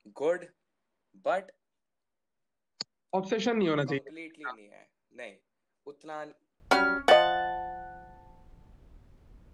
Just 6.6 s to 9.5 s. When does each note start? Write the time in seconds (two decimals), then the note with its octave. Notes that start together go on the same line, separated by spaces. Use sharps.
6.71 F#3 G3 C#4 B5 F6
7.08 F3 D#5 F#5 A5